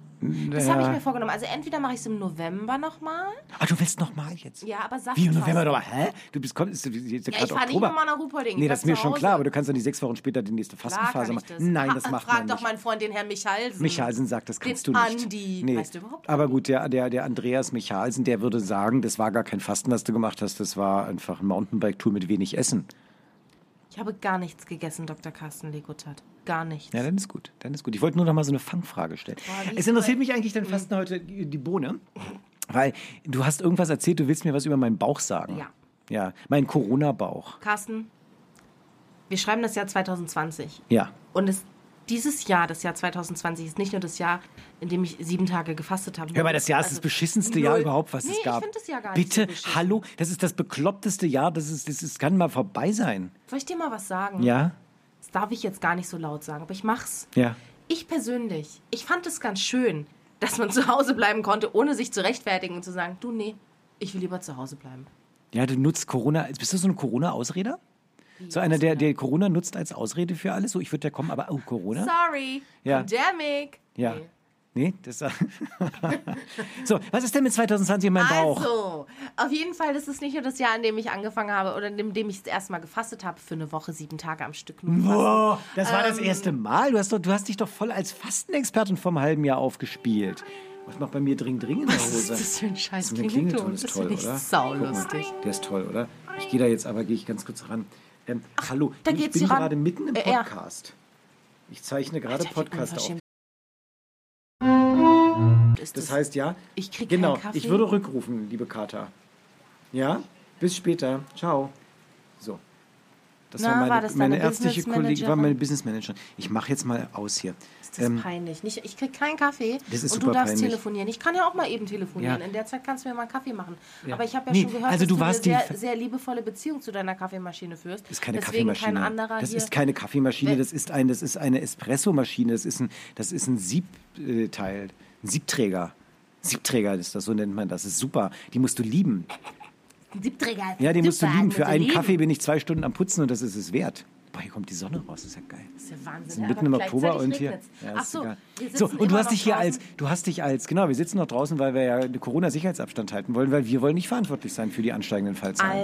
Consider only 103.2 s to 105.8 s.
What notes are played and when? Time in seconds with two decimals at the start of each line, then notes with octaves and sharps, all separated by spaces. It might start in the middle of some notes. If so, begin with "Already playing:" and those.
104.62 C4
104.97 E4
105.36 A#2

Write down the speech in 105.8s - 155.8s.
das das? heißt, ja, Ich krieg genau, ich würde rückrufen, liebe Kata. Ja, bis später. Ciao. So. Das Na, war meine, war das meine ärztliche Kollegin, war meine Businessmanagerin. Ich mache jetzt mal aus hier. Ist das Ähm, peinlich? Nicht, ich krieg keinen Kaffee Das ist und du darfst peinlich. telefonieren. Ich kann ja auch mal eben telefonieren. Ja. In der Zeit kannst du mir mal einen Kaffee machen. Ja. Aber ich habe ja Nee, schon gehört, also dass du eine sehr, sehr liebevolle Beziehung zu deiner Kaffeemaschine führst. Das ist keine Deswegen Kaffeemaschine. kein anderer das ist keine Kaffeemaschine, das ist ein, das ist eine Espressomaschine, das ist ein, das ist ein Siebteil, ein Siebträger. Siebträger ist das, so nennt man das. Das ist super. Die musst du lieben. Siebträger. Ja, die musst du lieben. Für einen. Kaffee bin ich zwei Stunden am Putzen und das ist es wert. Boah, hier kommt die Sonne raus, das ist ja geil. Das ist ja Wahnsinn. Wir sind mitten im Oktober und hier. Ja, Ach so, so, und du hast dich hier draußen. als, du hast dich als, genau, wir sitzen noch draußen, weil wir ja Corona-Sicherheitsabstand halten wollen, weil wir wollen nicht verantwortlich sein für die ansteigenden Fallzahlen.